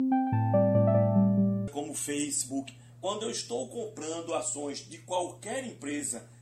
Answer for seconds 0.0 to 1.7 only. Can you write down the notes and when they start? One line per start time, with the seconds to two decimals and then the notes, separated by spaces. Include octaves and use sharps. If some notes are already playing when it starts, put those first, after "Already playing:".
Already playing: C4
0.11 C4 G5
0.27 G5
0.32 A2 A5
0.53 G3 D5
0.74 A2 D5
0.87 E5
0.94 A2 D5
1.15 G3
1.37 G3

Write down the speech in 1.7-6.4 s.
como o Facebook, quando eu estou comprando ações de qualquer empresa